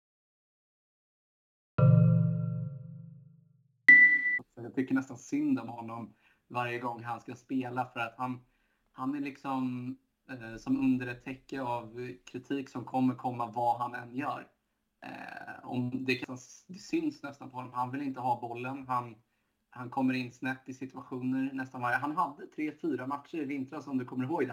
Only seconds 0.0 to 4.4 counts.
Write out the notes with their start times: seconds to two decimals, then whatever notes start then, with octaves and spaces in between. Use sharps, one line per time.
1.78 A#2 C#3 E3
3.88 B6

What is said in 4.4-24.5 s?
Också. Jag tycker nästan synd om honom varje gång han ska spela för att han, han är liksom eh, som under ett täcke av kritik som kommer komma vad han än gör. Eh, om det, det syns nästan på honom. Han vill inte ha bollen. Han, han kommer in snett i situationer nästan varje... Han hade tre, fyra matcher i vintras om du kommer ihåg det.